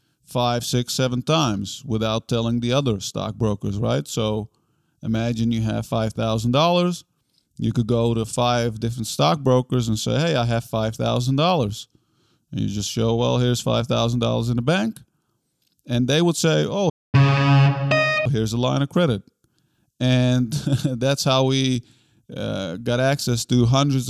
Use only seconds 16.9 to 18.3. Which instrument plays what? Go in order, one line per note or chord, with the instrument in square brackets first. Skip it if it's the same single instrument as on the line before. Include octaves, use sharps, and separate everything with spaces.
[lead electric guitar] C#3
D#5